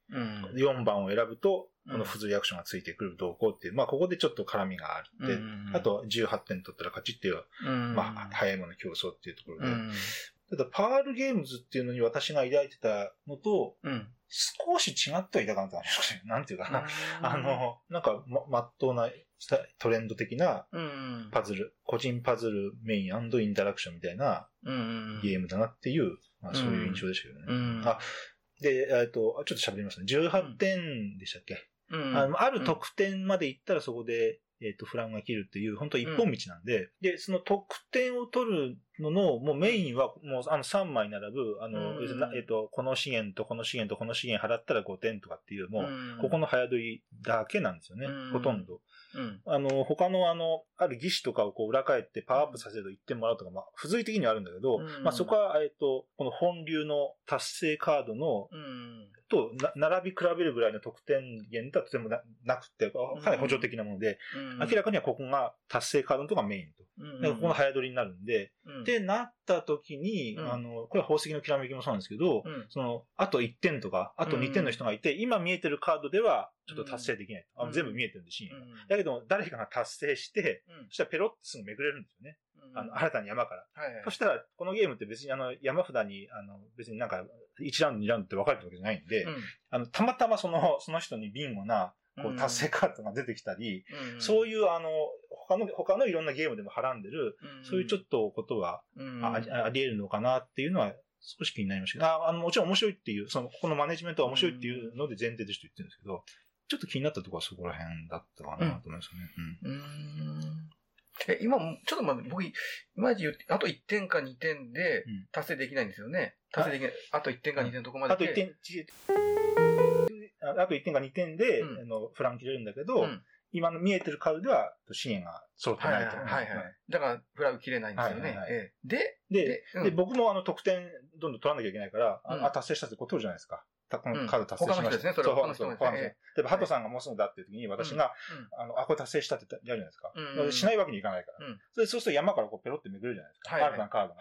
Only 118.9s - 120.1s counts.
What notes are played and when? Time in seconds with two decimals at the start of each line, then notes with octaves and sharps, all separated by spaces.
119.09 G4
119.16 F2 G#4
119.37 A4
119.57 E3 A#4
119.78 B4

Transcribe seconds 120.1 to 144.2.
あと1点か2点で、あの、フラン切れるんだけど、今の見えてるカードでは支援が揃ってないと。はいはい。だから、フラグ切れないんですよね。で、で、で、僕もあの、得点どんどん取らなきゃいけないから、あ、達成したってことるじゃないですか。このカード達成しました。ですね、それは他の人ですね。例えば、ハトさんがもうすぐだっていう時に、私が、あの、あ、これ達成したってやるじゃないですか。しないわけにいかないから。それそうすると山からこうペロってめぐるじゃないですか。カードなカードが。